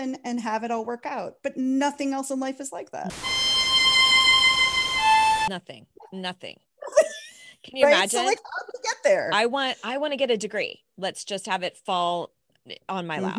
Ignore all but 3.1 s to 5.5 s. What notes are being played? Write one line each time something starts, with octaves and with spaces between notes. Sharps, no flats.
C6
A5